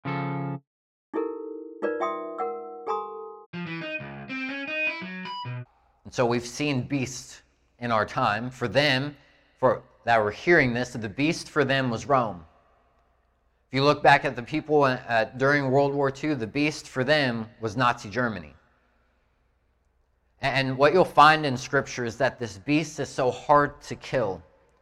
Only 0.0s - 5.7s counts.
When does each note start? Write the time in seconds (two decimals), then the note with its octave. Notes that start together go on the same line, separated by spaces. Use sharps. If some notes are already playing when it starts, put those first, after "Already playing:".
0.05 C#3 F3 A4
1.14 D#4 E4 G4 A4 A#4
1.82 D#4 F4 A#4 B4 D5
2.00 F4 E5 G5 C6 D#6
2.38 A#4 F#5 E6
2.87 G4 A4 G#5 A#5 C6 D#6
3.54 F3
3.67 E3
3.81 D#4
4.00 C#2
4.30 C4
4.49 C#4
4.68 D#4
4.87 E4
5.02 F#3
5.25 B5
5.45 B2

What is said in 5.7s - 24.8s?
And so we've seen beasts in our time. For them, for that were hearing this, the beast for them was Rome. If you look back at the people uh, during World War II, the beast for them was Nazi Germany. And what you'll find in Scripture is that this beast is so hard to kill